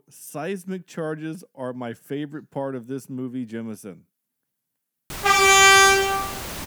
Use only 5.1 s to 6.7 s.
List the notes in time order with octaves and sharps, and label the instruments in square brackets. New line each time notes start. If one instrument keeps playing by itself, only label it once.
[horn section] G4